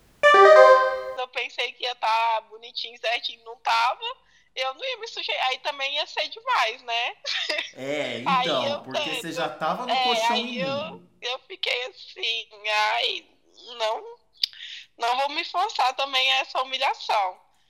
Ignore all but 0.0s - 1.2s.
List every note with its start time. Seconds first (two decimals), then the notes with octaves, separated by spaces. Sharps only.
0.23 D5
0.34 G4
0.45 D#5
0.56 C5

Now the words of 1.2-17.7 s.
eu pensei que ia estar bonitinho, certinho, não tava. Eu não ia me sujeitar. Aí também ia ser demais, né? É, então, porque tento. você já tava no É, colchão aí eu-. Eu fiquei assim, ai, não, não vou me forçar também a essa humilhação.